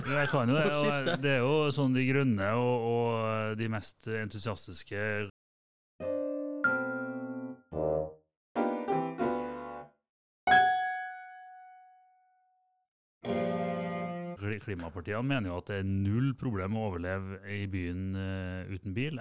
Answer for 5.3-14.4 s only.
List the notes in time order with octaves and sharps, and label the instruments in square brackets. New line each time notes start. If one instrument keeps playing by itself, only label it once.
[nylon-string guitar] D4 C5 D#5
[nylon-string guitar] B2 A3 C4 [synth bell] F6
[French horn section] D#2 [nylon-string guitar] D3
[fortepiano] A#3 B3 D4 D#4 F4 G4
E3 C4 G4
D2 B3 F4 F#4
[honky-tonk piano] F#5 G#6
[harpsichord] A#1 G2 [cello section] F3